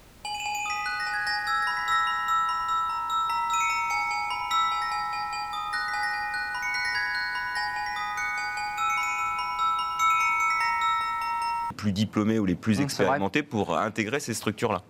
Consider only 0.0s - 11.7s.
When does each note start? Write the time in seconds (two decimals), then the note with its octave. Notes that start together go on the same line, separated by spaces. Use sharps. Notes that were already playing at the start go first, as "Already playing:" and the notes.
0.25 G#5 F#7
0.35 D#7
0.40 E7
0.46 G#5
0.55 D#7
0.66 D#6 B6
0.86 F#6 B6
1.00 A#6
1.07 G#5
1.14 G#6
1.27 G#5 A#6
1.47 E6 G#6
1.62 B5 A#6
1.77 B6
1.88 E6 A#6
2.07 B5
2.28 E6
2.49 B5
2.68 E6
2.89 A#5
3.10 E6
3.30 A#5 B6
3.50 E6 D#7
3.61 C#7
3.70 A#5
3.90 G#5 C#7
4.11 G#5
4.30 B5
4.51 E6 B6
4.72 G#5
4.82 A#6
4.92 G#5
5.13 G#5
5.33 G#5
5.53 D#6
5.73 F#6 A#6
5.88 B6
5.94 G#5
6.03 A#6
6.14 G#5
6.34 F#6
6.55 B5
6.62 C#7
6.74 F#6 B6
6.85 A#6
6.95 B5 G#6
7.15 F#6
7.35 B5
7.55 G#5 A#6
7.76 G#5
7.86 B6
7.96 D#6
8.17 F#6 C#7
8.38 G#5
8.57 G#5
8.78 E6 D#7
8.90 C#7
8.98 B5
9.03 D#7
9.18 E6
9.39 B5
9.59 E6
9.79 B5
9.99 E6 C#7
10.10 D#7
10.20 A#5 C#7
10.40 E6 C#7
10.50 B6
10.60 A#5 A#6
10.81 E6
11.01 A#5
11.21 A#5
11.42 A#5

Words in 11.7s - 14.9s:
plus diplômés ou les plus expérimentés pour intégrer ces structures-là.